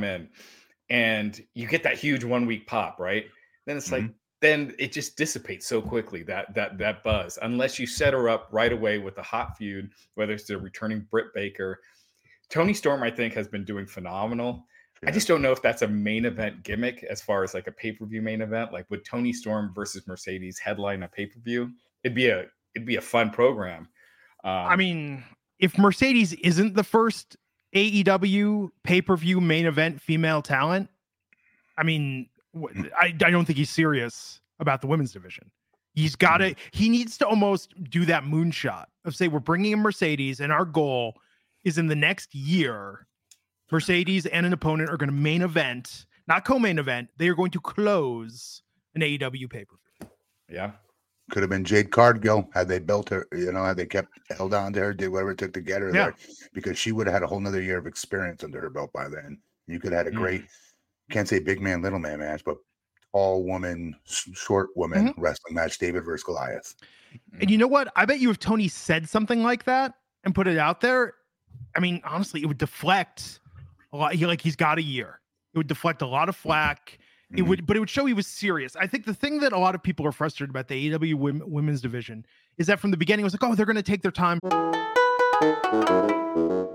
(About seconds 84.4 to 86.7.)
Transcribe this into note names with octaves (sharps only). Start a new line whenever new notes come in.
F#3
E3 G#4
A4
B4
B4
G#4
D#3 A4
F#4
A2
D#4
F#2 E4
G#2
E4
E2
F#2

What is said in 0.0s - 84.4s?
in, and you get that huge one week pop, right? Then it's like then it just dissipates so quickly that that that buzz. Unless you set her up right away with a hot feud, whether it's the returning Britt Baker, Toni Storm, I think has been doing phenomenal. I just don't know if that's a main event gimmick as far as like a pay per view main event. Like would Toni Storm versus Mercedes headline a pay per view? It'd be a it'd be a fun program. Um, I mean, if Mercedes isn't the first AEW pay per view main event female talent, I mean, I, I don't think he's serious about the women's division. He's got to, he needs to almost do that moonshot of say, we're bringing in Mercedes, and our goal is in the next year, Mercedes and an opponent are going to main event, not co main event. They are going to close an AEW pay per view. yeah. Could have been Jade Cargill had they built her, you know, had they kept held on to her, did whatever it took to get her Yeah. there, because she would have had a whole nother year of experience under her belt by then. You could have had a Mhm. great, can't say big man, little man match, but tall woman, short woman Mm-hmm. wrestling match, David versus Goliath. And you know what? I bet you if Tony said something like that and put it out there, I mean, honestly, it would deflect a lot. He like he's got a year. It would deflect a lot of flack. It Mhm. would, but it would show he was serious. I think the thing that a lot of people are frustrated about the AEW women's division is that from the beginning it was like, oh, they're going to take their time